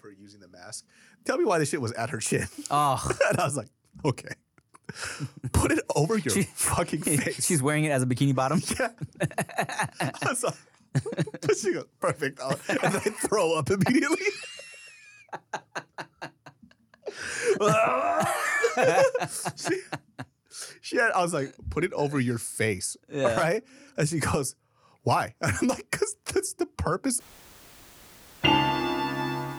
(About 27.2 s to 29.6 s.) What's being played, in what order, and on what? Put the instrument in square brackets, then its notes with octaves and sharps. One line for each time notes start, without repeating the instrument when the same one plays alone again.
[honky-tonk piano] C#2 C7 F7 [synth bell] C4 D#4 G#5 [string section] A5